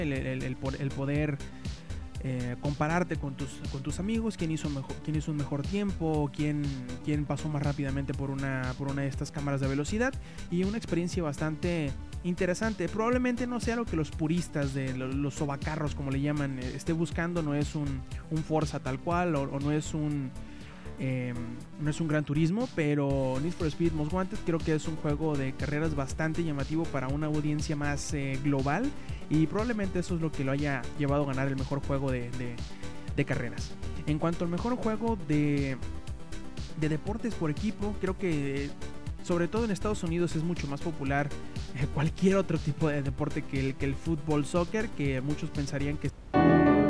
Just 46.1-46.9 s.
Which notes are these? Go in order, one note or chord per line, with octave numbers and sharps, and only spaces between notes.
E2 C#3 E3 G#3 D4 F#4
D4
C#3 G#3 D4